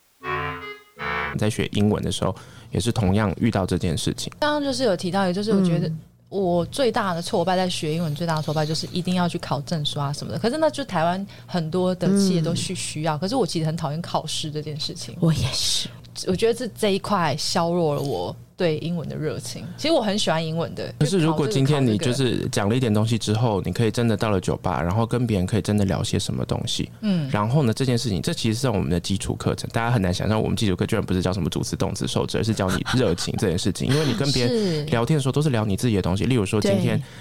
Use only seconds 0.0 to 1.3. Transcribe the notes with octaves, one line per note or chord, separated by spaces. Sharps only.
F2 D3 F#4
G#4
D2 C#3 E3 A4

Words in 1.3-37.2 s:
你在学英文的时候，也是同样遇到这件事情。刚刚就是有提到，也就是我觉得我最大的挫败在学英文最大的挫败就是一定要去考证书啊什么的。可是那就台湾很多的企业都需需要，可是我其实很讨厌考试这件事情。我也是，我觉得这这一块削弱了我对英文的热情。其实我很喜欢英文的，可是如果今天你就是讲了一点东西之后，你可以真的到了酒吧，然后跟别人可以真的聊些什么东西。嗯，然后呢，这件事情这其实是我们的基础课程，大家很难想象我们基础课居然不是教什么主词、动词、受词，而是教你热情这件事情。因为你跟别人聊天的时候都是聊你自己的东西，例如说今天